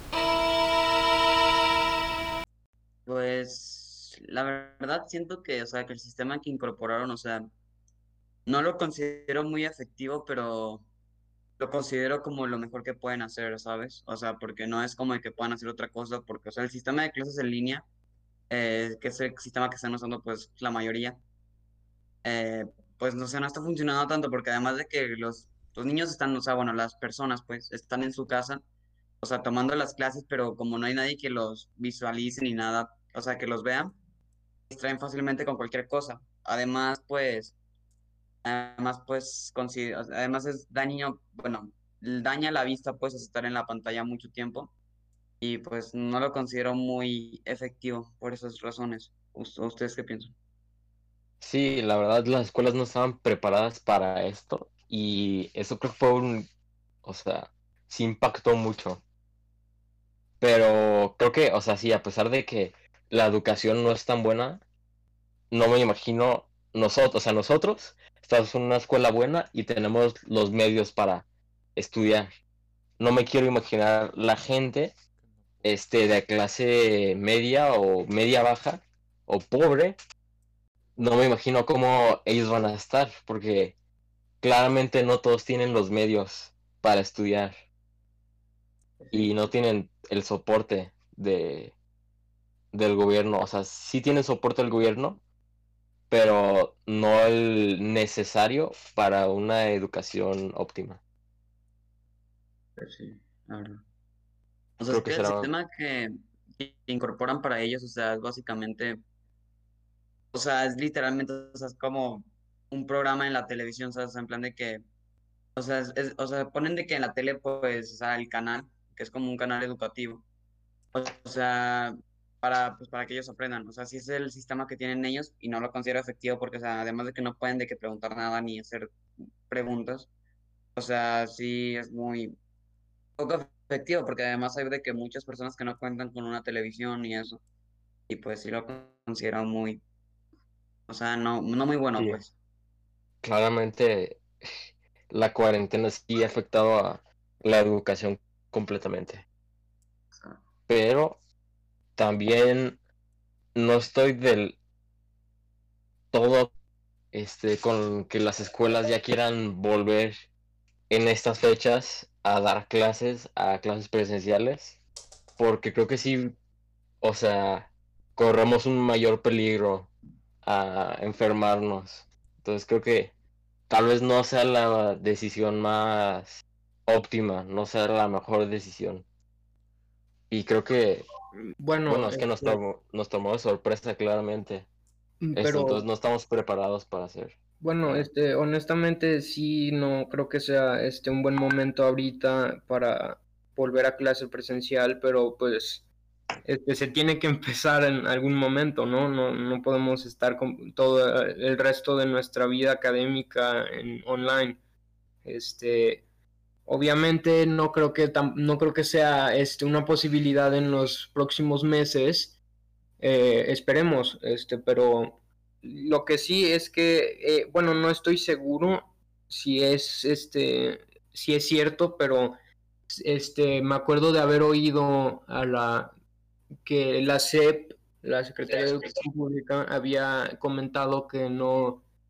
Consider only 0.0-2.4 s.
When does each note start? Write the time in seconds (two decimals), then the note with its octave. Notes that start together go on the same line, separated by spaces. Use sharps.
0.12 E4 A#4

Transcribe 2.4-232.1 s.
Pues la verdad siento que, o sea, que el sistema que incorporaron, o sea, no lo considero muy efectivo, pero lo considero como lo mejor que pueden hacer, ¿sabes? O sea, porque no es como que puedan hacer otra cosa, porque, o sea, el sistema de clases en línea, eh, que es el sistema que están usando, pues, la mayoría, eh, pues, no sé, no está funcionando tanto, porque además de que los, los niños están, o sea, bueno, las personas, pues, están en su casa, o sea, tomando las clases, pero como no hay nadie que los visualice ni nada, o sea, que los vean, distraen fácilmente con cualquier cosa. Además, pues, además, pues, además es daño, bueno, daña la vista, pues, estar en la pantalla mucho tiempo y pues no lo considero muy efectivo por esas razones. ¿Ustedes qué piensan? Sí, la verdad las escuelas no estaban preparadas para esto y eso creo que fue un, o sea, sí impactó mucho. Pero creo que, o sea, sí, a pesar de que la educación no es tan buena, no me imagino nosotros, o sea, nosotros estamos en una escuela buena y tenemos los medios para estudiar. No me quiero imaginar la gente este de clase media o media baja o pobre. No me imagino cómo ellos van a estar porque claramente no todos tienen los medios para estudiar y no tienen el soporte de del gobierno, o sea, sí tienen soporte del gobierno, pero no el necesario para una educación óptima. Pues sí, la verdad. O sea, es que, el sistema que, incorporan para ellos, o sea, es básicamente, o sea, es literalmente, o sea, es como un programa en la televisión, ¿sabes? en plan de que, o sea, o sea, ponen de que en la tele, pues, o sea, el canal, que es como un canal educativo. O sea, para, pues, para que ellos aprendan. O sea, si es el sistema que tienen ellos y no lo considero efectivo porque, o sea, además de que no pueden de que preguntar nada ni hacer preguntas, o sea, sí es muy poco efectivo porque además hay de que muchas personas que no cuentan con una televisión y eso, y pues sí lo considero muy, o sea, no, no muy bueno, pues. Claramente la cuarentena sí ha afectado a la educación completamente. Pero también no estoy del todo este con que las escuelas ya quieran volver en estas fechas a dar clases, a clases presenciales, porque creo que sí, o sea, corremos un mayor peligro a enfermarnos. Entonces creo que tal vez no sea la decisión más óptima, no sea la mejor decisión. Y creo que, bueno, es que nos, este tomó, nos tomó de sorpresa claramente. Mm, pero, entonces no estamos preparados para hacer. Bueno, este, honestamente sí, no creo que sea este un buen momento ahorita para volver a clase presencial, pero pues este, se tiene que empezar en algún momento, ¿no? No, no podemos estar con todo el resto de nuestra vida académica en online. Este, Obviamente no creo que no creo que sea este, una posibilidad en los próximos meses. Eh, esperemos, este, pero lo que sí es que, eh, bueno, no estoy seguro si es este, si es cierto, pero este, me acuerdo de haber oído a la que la SEP, la Secretaría de Educación Pública, había comentado que no